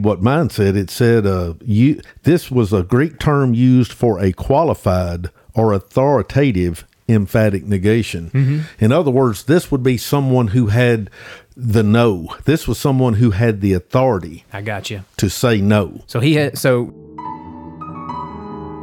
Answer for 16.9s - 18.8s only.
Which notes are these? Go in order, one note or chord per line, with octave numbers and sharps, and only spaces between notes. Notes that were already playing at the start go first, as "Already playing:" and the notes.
Already playing: D#2 D#3 A3
D#3
B5
E2 A5
E2
D#3
D#6
E2
C#6
D#2 B5
G#3
D#2